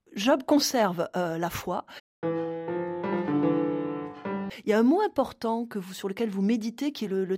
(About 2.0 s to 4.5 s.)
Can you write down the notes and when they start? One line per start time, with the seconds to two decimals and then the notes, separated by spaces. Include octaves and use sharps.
2.23 E3
2.68 F3
3.04 G3
3.12 F3
3.28 D3
3.43 E3
4.25 G3